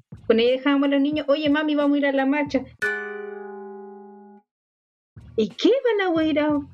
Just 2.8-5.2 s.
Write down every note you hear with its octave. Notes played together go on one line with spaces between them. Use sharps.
G#3 G4 F#5 F#6 A6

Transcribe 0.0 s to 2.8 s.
con ella dejábamos a los niños, oye mami, vamos a ir a la marcha.